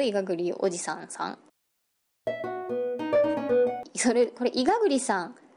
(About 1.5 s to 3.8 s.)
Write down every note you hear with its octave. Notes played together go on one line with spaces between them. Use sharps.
E5
F#4
B3
D#4
D5
D#4
C#4
B3
F#5